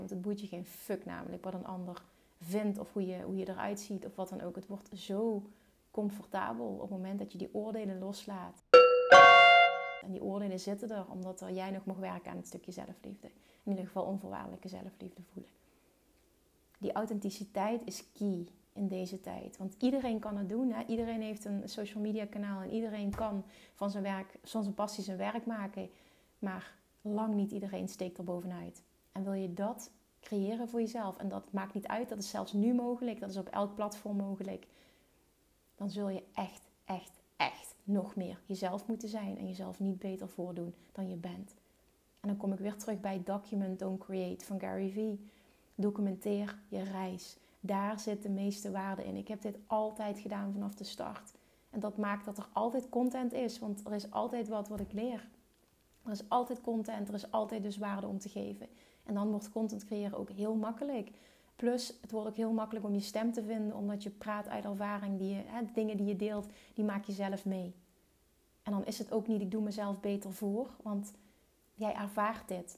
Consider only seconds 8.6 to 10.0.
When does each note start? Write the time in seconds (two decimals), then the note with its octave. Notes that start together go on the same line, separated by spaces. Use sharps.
8.74 B4
9.12 C#5 F5 F#5 C#6